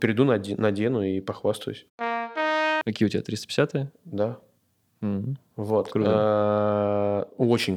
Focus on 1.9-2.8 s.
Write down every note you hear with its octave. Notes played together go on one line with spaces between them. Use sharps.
A#3
D#4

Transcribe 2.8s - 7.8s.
Какие у тебя, 350-е? Да. Угу. Вот. Круто. А, очень